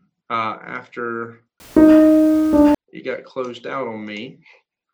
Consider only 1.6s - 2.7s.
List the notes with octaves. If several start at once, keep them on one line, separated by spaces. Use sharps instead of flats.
D#4
D4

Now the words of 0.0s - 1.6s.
uh, after